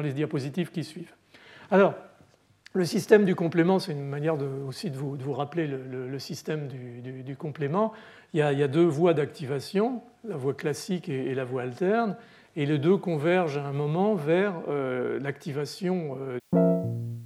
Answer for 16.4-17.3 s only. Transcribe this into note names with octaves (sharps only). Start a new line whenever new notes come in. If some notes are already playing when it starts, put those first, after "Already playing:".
F3 C#4 A#4 E5
A#2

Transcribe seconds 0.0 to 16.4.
les diapositives qui suivent. Alors, le système du complément, c'est une manière aussi de vous, rappeler le, système du, complément. Il y, a, deux voies d'activation, la voie classique et, la voie alterne, et les deux convergent à un moment vers euh, l'activation euh,